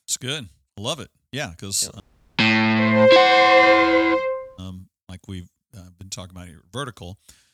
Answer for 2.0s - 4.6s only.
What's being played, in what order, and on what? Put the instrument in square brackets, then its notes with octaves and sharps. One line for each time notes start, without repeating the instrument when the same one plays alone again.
[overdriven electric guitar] A2
[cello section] C5
[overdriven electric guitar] E4 F#5